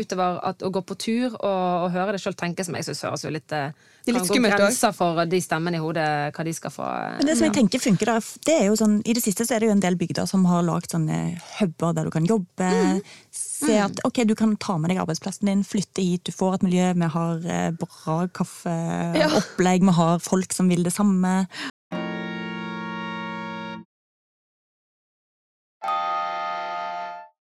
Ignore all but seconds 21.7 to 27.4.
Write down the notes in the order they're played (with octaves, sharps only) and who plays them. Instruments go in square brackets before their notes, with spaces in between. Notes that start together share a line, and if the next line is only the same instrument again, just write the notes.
[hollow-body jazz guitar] F2 A2 [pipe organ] A#4 C#5 A#5
[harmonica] D#5 F5 A5 [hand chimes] G5 D#6